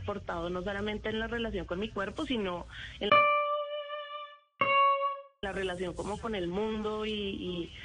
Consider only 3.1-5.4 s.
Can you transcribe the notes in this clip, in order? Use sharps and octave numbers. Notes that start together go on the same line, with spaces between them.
D5
C#5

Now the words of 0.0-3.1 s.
aportado no solamente en la relación con mi cuerpo, sino en